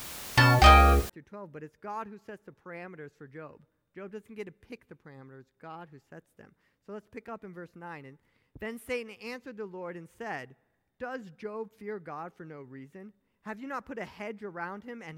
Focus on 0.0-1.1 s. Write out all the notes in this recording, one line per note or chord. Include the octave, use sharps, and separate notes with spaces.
B2 C#4 A5
C#2 A#3 D#5 G5